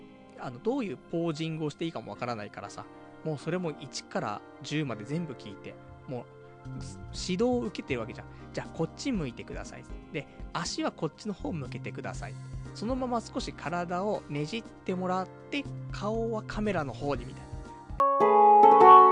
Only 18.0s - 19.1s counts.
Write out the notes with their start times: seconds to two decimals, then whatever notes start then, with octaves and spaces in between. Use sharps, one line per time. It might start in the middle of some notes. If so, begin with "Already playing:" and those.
Already playing: C#4 C#5
18.20 A3 G#4 B4
18.63 C#4 A4
18.71 B4
18.80 F#4 A4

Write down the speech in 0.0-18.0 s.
あの、どういうポージングをしていいかもわからないからさ、もうそれも1から10まで全部聞いて、もう、指導を受けてるわけじゃん。じゃあ、こっち向いてください。で、足はこっちの方向けてください。そのまま少し体をねじってもらって、顔はカメラの方にみたいな。